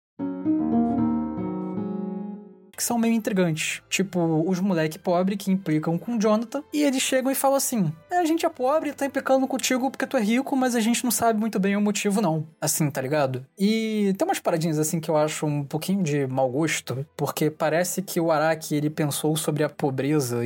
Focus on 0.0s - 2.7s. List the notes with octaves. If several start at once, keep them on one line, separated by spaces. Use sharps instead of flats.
F#3 C#4
D#4
D#2
A#3
C#4
D#3 C4
F#3
G#3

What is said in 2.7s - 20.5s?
que são meio intrigantes. Tipo, os moleque pobre que implicam com Jonathan. E eles chegam e falam assim: "É, a gente é pobre, tá implicando contigo porque tu é rico, mas a gente não sabe muito bem o motivo, não. Assim, tá ligado? E tem umas paradinhas assim que eu acho um pouquinho de mau gosto. Porque parece que o Araki ele pensou sobre a pobreza